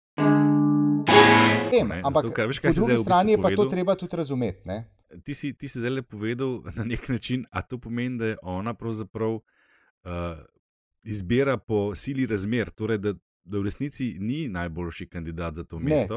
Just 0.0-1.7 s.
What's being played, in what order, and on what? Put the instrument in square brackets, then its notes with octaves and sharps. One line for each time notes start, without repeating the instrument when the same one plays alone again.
[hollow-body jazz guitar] D3 G#3
[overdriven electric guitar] A2 B3 [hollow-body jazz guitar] F3 [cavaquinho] G#4 C#5 G#5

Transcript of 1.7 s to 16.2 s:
Vem, ampak Zato, ker, veš, po drugi zdaj v bistvu strani je pa to povedal? treba tudi razumeti. Ne. ti si, ti si zdaj le povedal na nek način, a to pomeni, da je ona pravzaprav uh, izbira po sili razmer, torej da, da v resnici ni najboljši kandidat za to Ne, mesto.